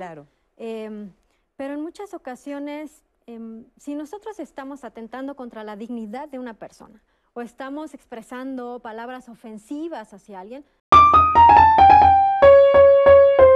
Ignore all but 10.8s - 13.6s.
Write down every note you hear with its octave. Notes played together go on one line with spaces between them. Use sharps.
D6
D#6
A#5
G#5
A5
G5
G#5
G5
C#5
C#5
C#5
C5